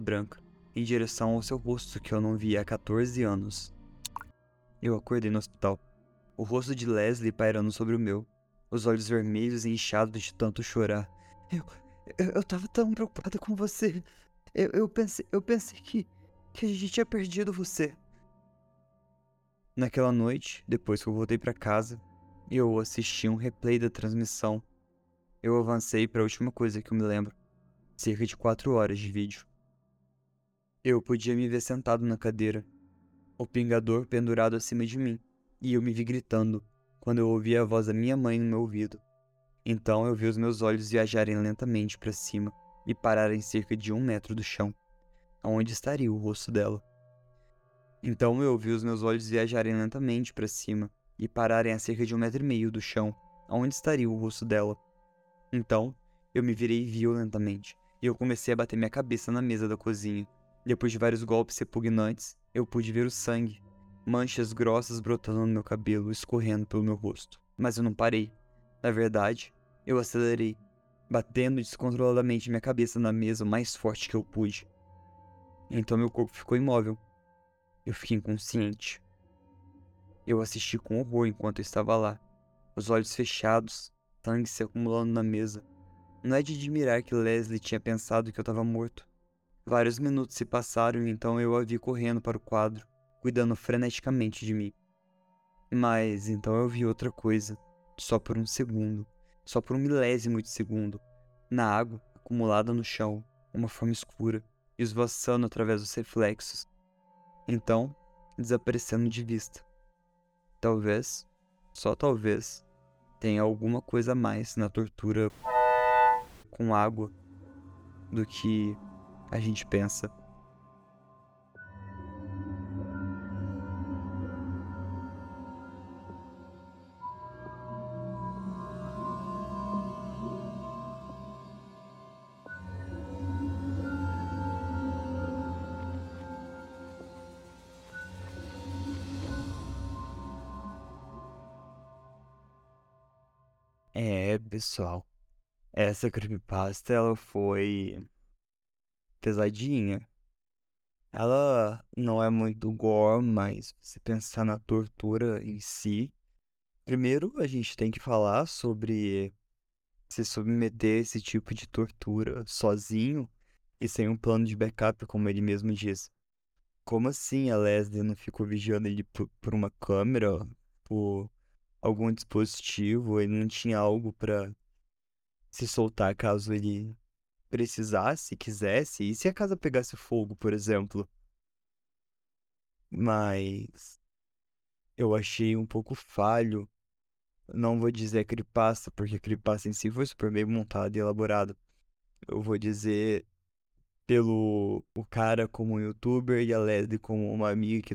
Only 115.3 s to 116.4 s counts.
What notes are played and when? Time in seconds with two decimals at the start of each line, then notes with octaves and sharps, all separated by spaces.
115.45 B4 D#5 F#5 A5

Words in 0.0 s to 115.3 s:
branca, em direção ao seu rosto que eu não via há 14 anos. Eu acordei no hospital. O rosto de Leslie pairando sobre o meu, os olhos vermelhos e inchados de tanto chorar. Eu, eu, eu tava tão preocupada com você. Eu, eu pensei, eu pensei que, que a gente tinha perdido você. Naquela noite, depois que eu voltei para casa, eu assisti um replay da transmissão. Eu avancei para a última coisa que eu me lembro, cerca de quatro horas de vídeo. Eu podia me ver sentado na cadeira, o pingador pendurado acima de mim, e eu me vi gritando quando eu ouvi a voz da minha mãe no meu ouvido. Então eu vi os meus olhos viajarem lentamente para cima e pararem cerca de um metro do chão, aonde estaria o rosto dela. Então eu ouvi os meus olhos viajarem lentamente para cima e pararem a cerca de um metro e meio do chão, aonde estaria o rosto dela. Então eu me virei violentamente e eu comecei a bater minha cabeça na mesa da cozinha. Depois de vários golpes repugnantes, eu pude ver o sangue, manchas grossas brotando no meu cabelo, escorrendo pelo meu rosto. Mas eu não parei. Na verdade, eu acelerei, batendo descontroladamente minha cabeça na mesa o mais forte que eu pude. Então meu corpo ficou imóvel, eu fiquei inconsciente. Eu assisti com horror enquanto eu estava lá, os olhos fechados, sangue se acumulando na mesa. Não é de admirar que Leslie tinha pensado que eu estava morto. Vários minutos se passaram e então eu a vi correndo para o quadro, cuidando freneticamente de mim. Mas então eu vi outra coisa, só por um segundo, só por um milésimo de segundo, na água acumulada no chão, uma forma escura, esvoaçando através dos reflexos, então desaparecendo de vista. Talvez, só talvez, tenha alguma coisa a mais na tortura